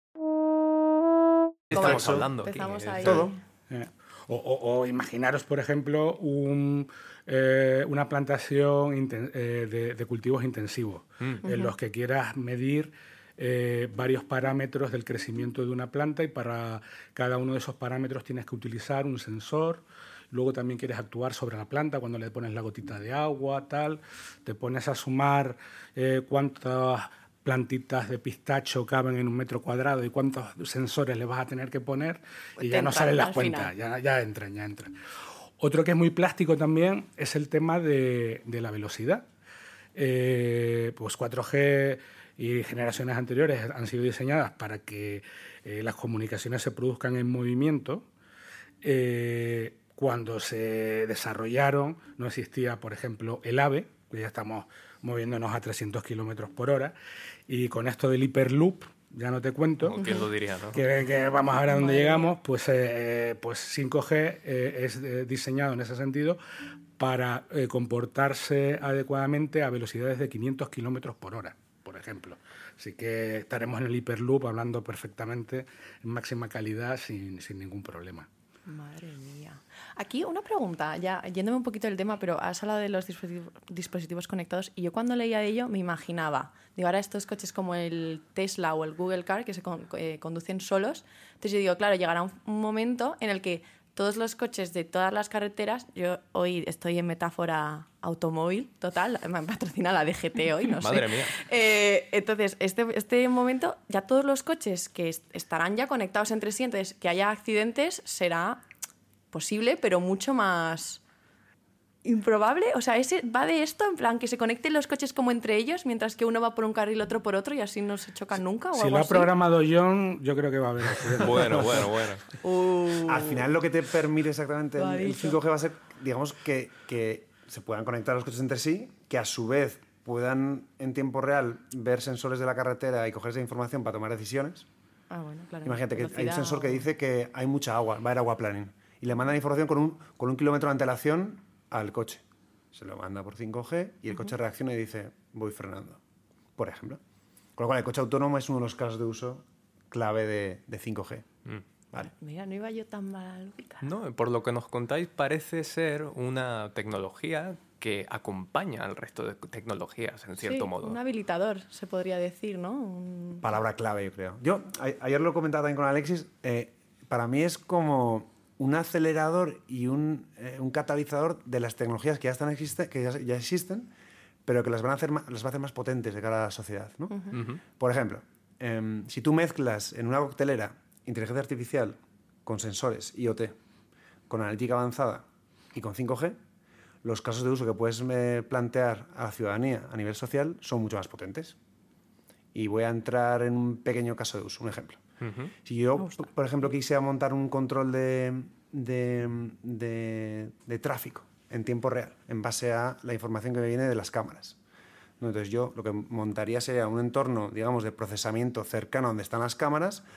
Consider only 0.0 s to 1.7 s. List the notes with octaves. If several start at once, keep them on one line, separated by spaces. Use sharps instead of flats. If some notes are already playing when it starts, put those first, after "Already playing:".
D#4
E4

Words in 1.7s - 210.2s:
estamos hablando? aquí? Empezamos ahí. Todo. Eh, O, o- o imaginaros, por ejemplo, un, eh, una plantación inten- eh, de, de cultivos intensivos, en los que quieras medir eh, varios parámetros del crecimiento de una planta y para cada uno de esos parámetros tienes que utilizar un sensor. Luego también quieres actuar sobre la planta cuando le pones la gotita de agua, tal. Te pones a sumar eh, cuántas plantitas de pistacho caben en un metro cuadrado y cuántos sensores le vas a tener que poner y ya no salen las cuentas, ya, ya entran, ya entran. Otro que es muy plástico también es el tema de, de la velocidad. Eh, pues 4G y generaciones anteriores han sido diseñadas para que eh, las comunicaciones se produzcan en movimiento. Eh, cuando se desarrollaron no existía, por ejemplo, el AVE, ya estamos moviéndonos a 300 kilómetros por hora, y con esto del hiperloop, ya no te cuento, ¿O ¿Quién lo diría, no? que, que vamos a ver a dónde llegamos, pues, eh, pues 5G eh, es eh, diseñado en ese sentido para eh, comportarse adecuadamente a velocidades de 500 kilómetros por hora, por ejemplo. Así que estaremos en el hiperloop hablando perfectamente en máxima calidad sin, sin ningún problema. Madre mía. Aquí una pregunta, ya yéndome un poquito del tema, pero has hablado de los dispositivos, conectados y yo cuando leía de ello me imaginaba, digo, ahora estos coches como el Tesla o el Google Car que se eh, conducen solos, entonces yo digo, claro, llegará un momento en el que todos los coches de todas las carreteras, yo hoy estoy en metáfora automóvil total, me patrocina la DGT hoy, no sé. Madre mía. Eh, entonces, este, este momento, ya todos los coches que est- estarán ya conectados entre sí, entonces que haya accidentes será posible, pero mucho más improbable. O sea, ese va de esto, en plan, que se conecten los coches como entre ellos, mientras que uno va por un carril, otro por otro, y así no se chocan nunca. O Si algo lo ha así. programado John, yo creo que va a haber accidentes. Bueno, bueno, bueno. Uh, Al final lo que te permite exactamente el, el dicho. 5G va a ser, digamos, que, que se puedan conectar los coches entre sí, que a su vez puedan en tiempo real ver sensores de la carretera y coger esa información para tomar decisiones. ah, bueno, claro. Imagínate que hay un sensor que dice que hay mucha agua, va a haber agua planning. Y le mandan información con un, con un kilómetro de antelación al coche. Se lo manda por 5G y el coche reacciona y dice, voy frenando, por ejemplo. Con lo cual, el coche autónomo es uno de los casos de uso clave de, de 5G. Vale. Mira, no iba yo tan mal ubicada. No, por lo que nos contáis, parece ser una tecnología que acompaña al resto de tecnologías, en cierto Sí, modo. Un habilitador, se podría decir, ¿no? Un- Palabra clave, yo creo. Yo a- ayer lo comentaba también con Alexis. eh, para mí es como un acelerador y un, eh, un catalizador de las tecnologías que ya, están existe, que ya, ya existen, pero que las van a hacer más, las va a hacer más potentes de cara a la sociedad. ¿no? Por ejemplo, em, si tú mezclas en una coctelera inteligencia artificial con sensores IoT, con analítica avanzada y con 5G, los casos de uso que puedes eh, plantear a la ciudadanía a nivel social son mucho más potentes. Y voy a entrar en un pequeño caso de uso, un ejemplo. Si yo, por ejemplo, quisiera montar un control de, de, de- de tráfico en tiempo real, en base a la información que me viene de las cámaras. Entonces yo lo que montaría sería un entorno, digamos, de procesamiento cercano a donde están las cámaras